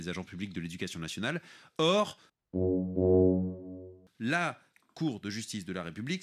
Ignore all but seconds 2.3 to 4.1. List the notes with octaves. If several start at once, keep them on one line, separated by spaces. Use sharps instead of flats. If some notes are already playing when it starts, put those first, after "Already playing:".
F#2
F#2